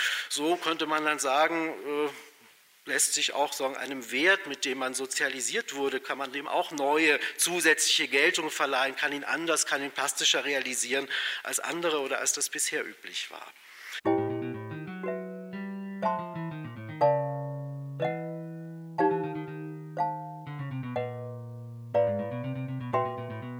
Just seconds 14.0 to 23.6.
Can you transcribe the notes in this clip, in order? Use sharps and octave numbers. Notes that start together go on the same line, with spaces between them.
A2 E4 G4 C5 D#5 G5
A2
A#2
B2
A2
D#3
F#3
F#4 B4 E5
G3
F#3 C5 E5 A5 C6
F3
E3
D#3
A#2
A2
D#3
C#3 A#4 D5 F5 A5
E3 B4 D#5 F#5
F3 D#4 G4 C5 F5 A5
E3
D#3
D#3
D#3
C5 F5 A5
D3
C#3
C3
B2
A#2 B4 D#5 F#5
A2 B4 D5 F5 A#5
G#2
A2
B2
C3
C3
C3
B2
A#2 F#4 B4 E5 G5 C6
A#2
A#2
A2
B2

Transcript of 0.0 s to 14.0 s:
so könnte man dann sagen, äh, lässt sich auch sagen, einem Wert, mit dem man sozialisiert wurde, kann man dem auch neue zusätzliche Geltung verleihen, kann ihn anders, kann ihn plastischer realisieren als andere oder als das bisher üblich war.